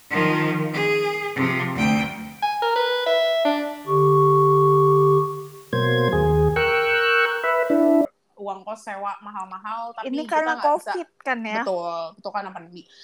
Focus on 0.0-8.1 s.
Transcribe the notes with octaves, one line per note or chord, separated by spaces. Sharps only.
D#3 F3
G#4
C3 F3
D2 G5
G#5
A#4
B4
E5
D4
D3 G4 C#6
B2 F#3 A#3 C5 G#6
D#2 G#4
A#4 G5 C#6 E6 F#6
B4 E5
D4 E4